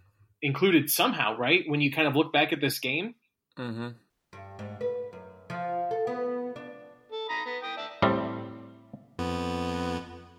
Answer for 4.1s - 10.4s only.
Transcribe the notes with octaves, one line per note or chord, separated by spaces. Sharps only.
G2
G#2
B4
F#2
F3
A4
B3
D4
A4
A#5 B5 D#6
B3
G5 D#6
D5 E5 A5
A2 G3 C4
F2 B3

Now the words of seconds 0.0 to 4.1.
included somehow, right? When you kind of look back at this game. Mm-hmm.